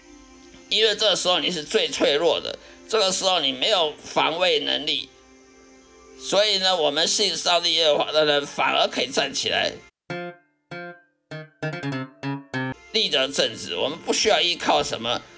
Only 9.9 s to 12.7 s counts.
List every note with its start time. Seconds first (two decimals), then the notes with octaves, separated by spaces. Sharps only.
10.10 F3
10.71 F3
11.31 D#3
11.63 D#3
11.73 F3
11.83 C#3
11.92 C3
12.23 C#3
12.54 C3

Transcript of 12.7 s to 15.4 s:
立得正直。我们不需要依靠什么